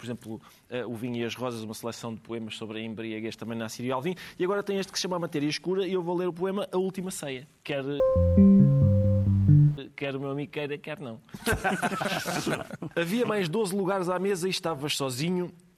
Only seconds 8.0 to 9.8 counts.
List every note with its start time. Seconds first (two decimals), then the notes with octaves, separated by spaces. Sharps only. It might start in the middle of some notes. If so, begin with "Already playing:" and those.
Already playing: C5
8.16 F2
8.37 G3
8.60 C#3
8.82 G2
9.04 G2
9.27 G2
9.48 D3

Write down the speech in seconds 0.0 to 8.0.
por exemplo eh, O Vinho e as Rosas, uma seleção de poemas sobre a embriaguez também na Síria Alvim. E agora tem este que se chama A Matéria Escura e eu vou ler o poema A Última Ceia. Quer,